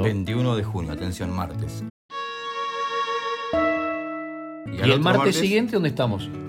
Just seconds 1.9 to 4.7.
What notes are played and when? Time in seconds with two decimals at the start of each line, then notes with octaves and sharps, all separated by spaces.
2.12 A#4 C#5
3.53 D#4 E5